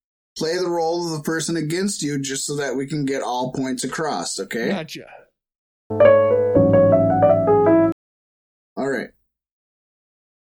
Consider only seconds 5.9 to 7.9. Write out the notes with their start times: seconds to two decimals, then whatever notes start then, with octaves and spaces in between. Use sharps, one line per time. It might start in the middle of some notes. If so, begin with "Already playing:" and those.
Already playing: G#2 A3
6.00 D5
6.05 C#5
6.31 B4
6.55 A1 G#2 F#3 C#4 C#5
6.73 C#5
6.92 E5
7.10 F#5
7.22 D5
7.29 E5
7.47 G#4
7.66 E4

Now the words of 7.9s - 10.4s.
All right.